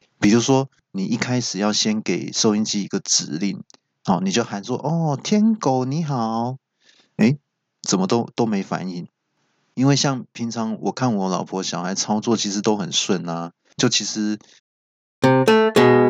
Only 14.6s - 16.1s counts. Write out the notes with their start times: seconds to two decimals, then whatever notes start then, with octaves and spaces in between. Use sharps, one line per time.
15.24 C3
15.48 A3
15.76 B2 G#3